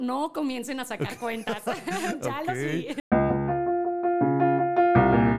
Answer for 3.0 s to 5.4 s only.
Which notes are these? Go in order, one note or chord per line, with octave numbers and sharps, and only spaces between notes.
C#2
C#2
F4
F4
F4
F4
C#3
F4
F4
F4
C2
A#2